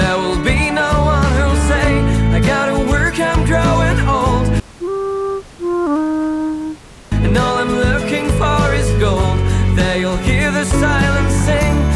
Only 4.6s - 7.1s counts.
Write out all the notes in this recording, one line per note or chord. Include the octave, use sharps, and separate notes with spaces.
F4
G4
F4
D4
D#4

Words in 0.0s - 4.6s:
There will be no one who'll say, I gotta work, I'm growing old.